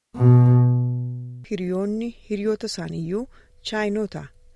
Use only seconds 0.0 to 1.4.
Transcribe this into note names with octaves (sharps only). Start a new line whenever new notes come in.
B2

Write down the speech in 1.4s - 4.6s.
hiriyoonni hiriyoota isaaniiyyuu chaayinoota